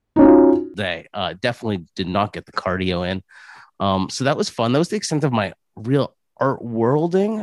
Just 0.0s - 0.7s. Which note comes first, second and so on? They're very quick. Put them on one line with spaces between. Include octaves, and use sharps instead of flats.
D#4 C#4 F#4 F4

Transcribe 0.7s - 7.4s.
day, uh, definitely did not get the cardio in. Um, so that was fun. That was the extent of my real art worlding.